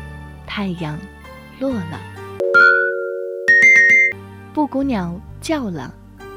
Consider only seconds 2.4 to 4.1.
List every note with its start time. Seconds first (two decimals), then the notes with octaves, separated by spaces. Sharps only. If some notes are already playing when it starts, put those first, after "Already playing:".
Already playing: F#4 A#4 C#5
2.54 F6
2.60 F#6
3.48 A#6
3.62 C7
3.76 A#6
3.90 C7